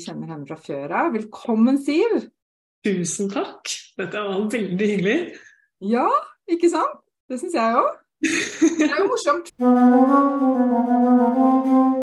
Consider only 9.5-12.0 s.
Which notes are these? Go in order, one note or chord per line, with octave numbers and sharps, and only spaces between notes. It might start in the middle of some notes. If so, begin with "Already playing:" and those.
B3
B3
C4
C#4
C4
B3
A#3
B3
B3
A#3
C4
C4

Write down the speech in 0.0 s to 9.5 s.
kjenner henne fra før av. Velkommen, Siv! Tusen takk. Dette var veldig hyggelig. Ja, ikke sant? Det syns jeg òg. Det er jo morsomt,